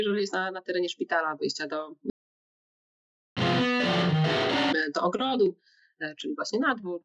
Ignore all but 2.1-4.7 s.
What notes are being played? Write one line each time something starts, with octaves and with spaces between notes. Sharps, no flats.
C3 F3 G#3 B3 F4
B3
F3 F#3 A4 D5
D#3
D#4 F#4 G#4 B4 E5
C#4 D4 D5 F#5 A#5